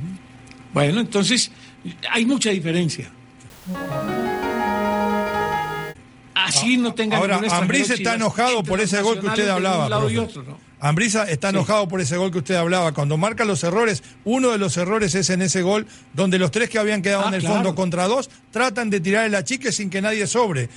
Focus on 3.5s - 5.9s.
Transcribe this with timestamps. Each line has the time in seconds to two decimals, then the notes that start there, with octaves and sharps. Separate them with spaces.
3.65 F#3
3.75 D#3 C#4
3.87 C#3 D#4
4.00 G#3
4.08 F#4
4.13 A#3
4.26 G#4
4.39 C#4 A#4
4.51 A#3
4.59 G#4
4.63 G#3 A#4
4.76 G#4
4.85 A#4
4.92 G#4
5.00 A#4
5.10 G#4
5.27 D#3 A#4
5.34 G#4
5.41 A#4
5.52 G#4
5.77 D#3